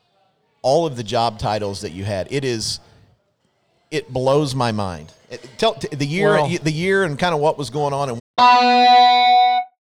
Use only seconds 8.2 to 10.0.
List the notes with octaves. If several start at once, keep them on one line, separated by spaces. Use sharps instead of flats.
F#5 B5